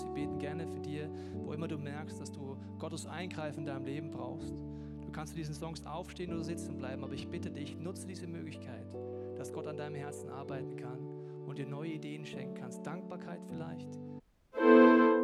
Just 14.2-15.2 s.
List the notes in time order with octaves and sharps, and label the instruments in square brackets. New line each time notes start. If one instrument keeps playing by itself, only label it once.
[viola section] B3 E4 A4 C5